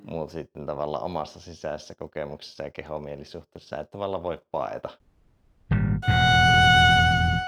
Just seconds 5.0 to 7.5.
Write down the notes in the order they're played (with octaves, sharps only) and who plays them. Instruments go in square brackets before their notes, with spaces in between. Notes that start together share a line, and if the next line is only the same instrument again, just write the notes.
[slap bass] G#1 A#2 G3
[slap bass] E1 F2 A2 [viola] F#5